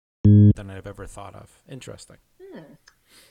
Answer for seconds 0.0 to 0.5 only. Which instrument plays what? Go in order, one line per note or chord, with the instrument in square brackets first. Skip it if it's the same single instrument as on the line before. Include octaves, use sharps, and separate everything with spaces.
[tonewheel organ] G#2